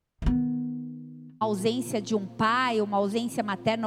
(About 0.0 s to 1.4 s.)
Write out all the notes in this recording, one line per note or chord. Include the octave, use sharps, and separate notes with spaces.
D#3 B3